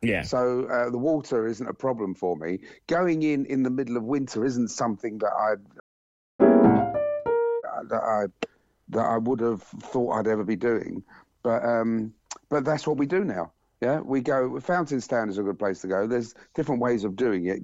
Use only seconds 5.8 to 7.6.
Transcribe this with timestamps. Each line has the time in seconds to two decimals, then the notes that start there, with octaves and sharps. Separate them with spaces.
6.39 G3 A#3 B3 C#4 E4 G#4
6.64 C2 A2
6.79 F5
6.94 D5
7.26 A#4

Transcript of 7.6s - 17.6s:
that I that I would have thought I'd ever be doing. But um, but that's what we do now. Yeah, we go. Fountainstown is a good place to go. There's different ways of doing it.